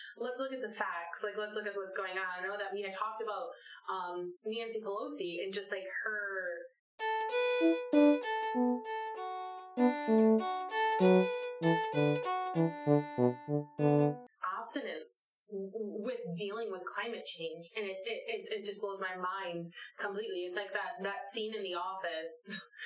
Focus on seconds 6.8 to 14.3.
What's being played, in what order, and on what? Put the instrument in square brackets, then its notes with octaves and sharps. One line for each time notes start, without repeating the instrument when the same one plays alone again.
[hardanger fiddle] A4
B4
[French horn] E4
[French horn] D4 [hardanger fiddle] B4
[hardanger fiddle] A4
[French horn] B3
[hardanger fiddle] A4
F#4
[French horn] B3 [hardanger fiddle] D4
[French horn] A3
[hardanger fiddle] F#4
A4
[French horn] F#3 [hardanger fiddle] B4
[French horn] E3 [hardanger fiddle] A4
[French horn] D3 [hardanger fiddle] B4
[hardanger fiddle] F#4
[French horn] E3 [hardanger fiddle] D4
[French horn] D3
B2
D3
[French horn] D3 [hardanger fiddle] B3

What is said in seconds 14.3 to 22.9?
abstinence with dealing with climate change, and it, it it just blows my mind completely. It's like that that scene in The Office